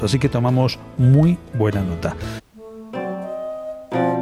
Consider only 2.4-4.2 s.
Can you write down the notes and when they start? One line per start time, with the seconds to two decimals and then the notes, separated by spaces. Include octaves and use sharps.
2.55 A3
2.93 F#3 C4 D5
3.23 D#5
3.92 B2 F3 C4 D5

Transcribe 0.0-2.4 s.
Así que tomamos muy buena nota.